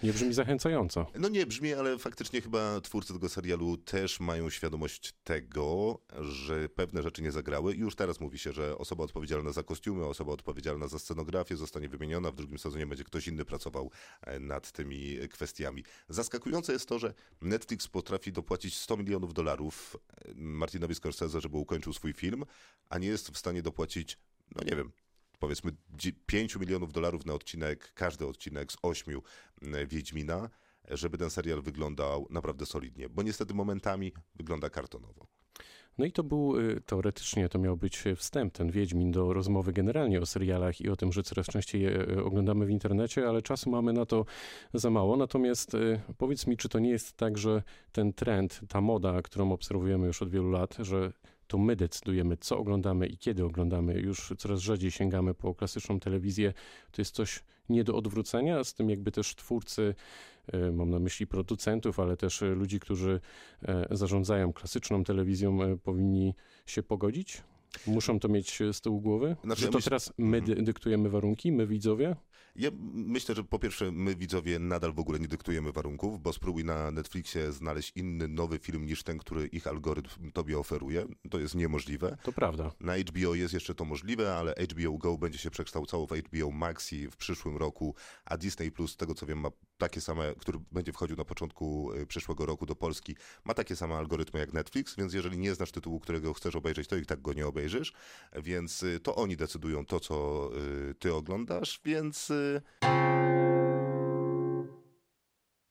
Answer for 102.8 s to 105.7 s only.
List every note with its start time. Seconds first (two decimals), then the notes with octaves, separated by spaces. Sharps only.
102.82 C#3 F3 C4